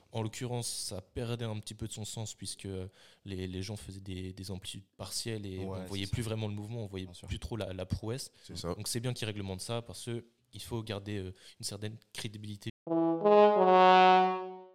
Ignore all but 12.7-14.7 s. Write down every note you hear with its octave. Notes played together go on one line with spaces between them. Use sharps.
E3
G#3
F#3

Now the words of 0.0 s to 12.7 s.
En l'occurrence, ça perdait un petit peu de son sens puisque les, les gens faisaient des, des amplitudes partielles et Ouais, on c'est voyait ça. plus vraiment le mouvement, on voyait Bien sûr. plus trop la, la prouesse. C'est ça. Donc c'est bien qu'ils réglementent ça parce que il faut garder euh, une certaine crédibilité